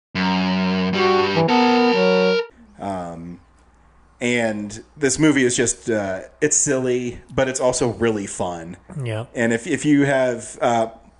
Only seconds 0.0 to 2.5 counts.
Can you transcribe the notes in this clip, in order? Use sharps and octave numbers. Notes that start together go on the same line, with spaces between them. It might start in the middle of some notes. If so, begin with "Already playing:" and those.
F#2
G2 G3 F#4
E3
B3 A#4 A5
F#3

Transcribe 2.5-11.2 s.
um, and this movie is just uh, it's silly, but it's also really fun. Yeah. And if if you have uh,